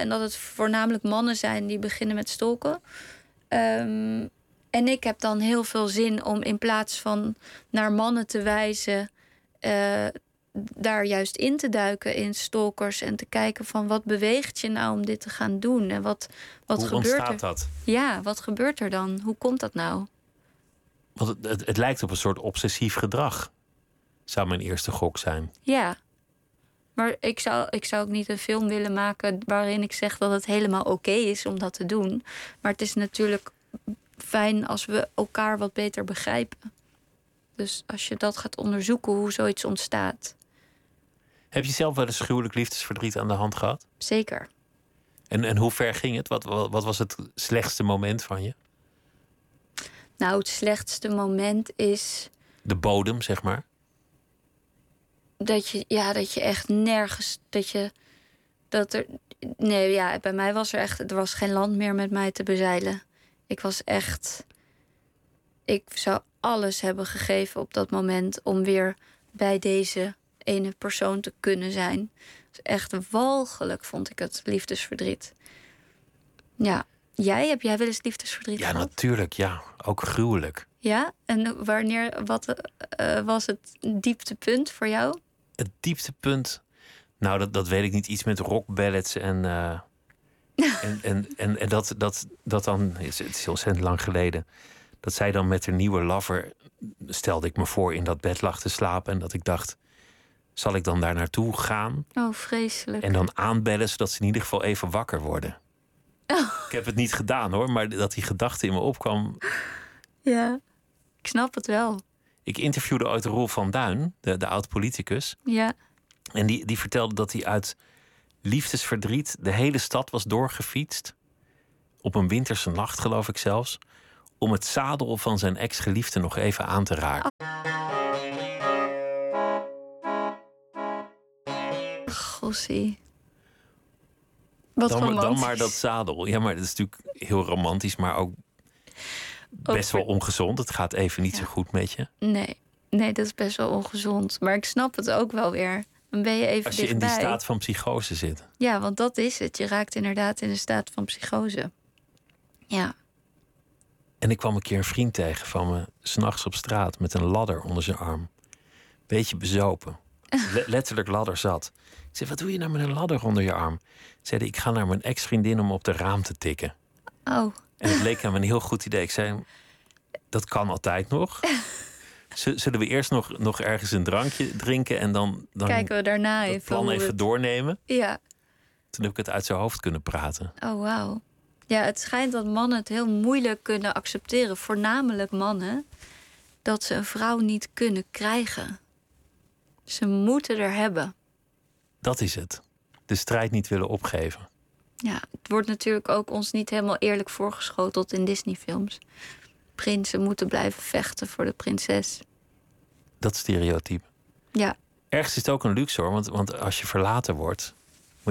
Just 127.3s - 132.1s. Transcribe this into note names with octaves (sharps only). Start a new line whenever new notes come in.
D#3
D#3
C#3 G3 C#4 G#4 D#5
C#3
C#3
D#3
C#3 G3 C#4 G#4 D#5
G#3 C#4 E4
G#3 C#4 E4
G#3 C#4 E4
C#3 G#3 C#4 E4
E3